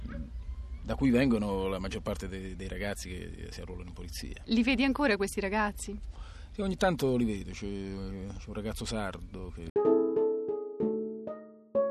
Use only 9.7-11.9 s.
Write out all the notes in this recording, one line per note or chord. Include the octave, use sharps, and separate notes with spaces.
G#4
C4 E4 A4
A4
G#4
A3 D#4 F#4 A4
D#5
A3 C#5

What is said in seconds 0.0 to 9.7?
da cui vengono la maggior parte dei, dei ragazzi che si arruolano in polizia. Li vedi ancora questi ragazzi? Sì, ogni tanto li vedo, c'è, c'è un ragazzo sardo che...